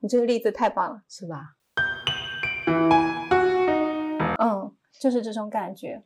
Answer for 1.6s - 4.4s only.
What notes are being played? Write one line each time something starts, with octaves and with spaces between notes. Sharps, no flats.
G6
F#7
D7
E3
G#5
F#4
D#4
E1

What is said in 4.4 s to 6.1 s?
嗯，就是这种感觉。